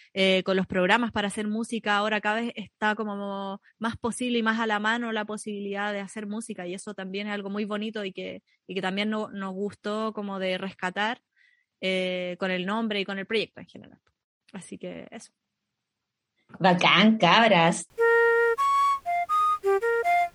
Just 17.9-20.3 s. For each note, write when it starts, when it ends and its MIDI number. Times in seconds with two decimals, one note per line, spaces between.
17.98 18.53 70
18.58 18.93 85
19.06 19.23 77
19.29 19.53 87
19.64 19.77 67
19.82 20.01 70
20.04 20.23 77